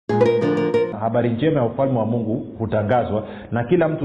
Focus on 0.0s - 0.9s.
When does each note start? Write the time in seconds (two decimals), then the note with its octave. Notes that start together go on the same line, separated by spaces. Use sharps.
0.09 A#2 G#3 G#4
0.21 B4
0.25 A#4
0.41 D2 D3 F3 A#4
0.57 A#4
0.74 F3 A#4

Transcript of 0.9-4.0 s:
habari njema ya ufalme wa mungu hutangazwa na kila mtu